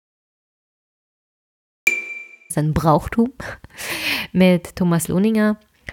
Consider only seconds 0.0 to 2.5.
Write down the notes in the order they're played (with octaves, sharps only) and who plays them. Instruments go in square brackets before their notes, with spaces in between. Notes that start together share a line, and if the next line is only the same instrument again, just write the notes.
[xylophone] D7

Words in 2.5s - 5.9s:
es dann Brauchtum mit Thomas Lohninger